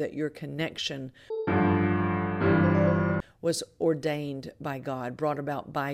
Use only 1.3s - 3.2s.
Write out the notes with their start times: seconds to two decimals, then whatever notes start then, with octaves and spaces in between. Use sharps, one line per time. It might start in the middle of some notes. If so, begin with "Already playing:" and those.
Already playing: A4
1.47 A1 G2 F3
2.40 G1 G2 E3 G3 G4
2.52 F4
2.64 C5
2.75 D5
2.87 C5